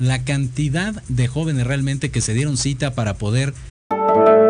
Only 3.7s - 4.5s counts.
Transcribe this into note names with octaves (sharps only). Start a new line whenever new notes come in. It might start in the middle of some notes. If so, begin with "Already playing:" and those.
G3 A4
E5
A2
E5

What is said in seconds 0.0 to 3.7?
La cantidad de jóvenes realmente que se dieron cita para poder